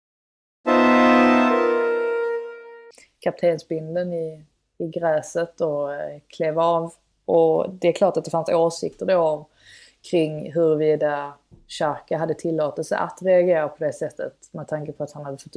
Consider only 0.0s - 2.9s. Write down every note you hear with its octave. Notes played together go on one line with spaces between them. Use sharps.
B3 D#4 F4 C5 E5 A5
A#4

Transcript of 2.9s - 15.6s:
kaptensbindeln i, i gräset och eh, klev av. Och det är klart att det fanns åsikter då kring huruvida Xhaka hade tillåtelse att reagera på det sättet med tanke på att han hade fått